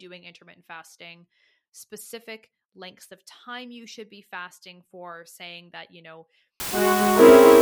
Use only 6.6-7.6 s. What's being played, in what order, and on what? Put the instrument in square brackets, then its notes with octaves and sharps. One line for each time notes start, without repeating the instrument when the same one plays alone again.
[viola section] G#3 F#4
C4 C#4 E4 G#4 A#4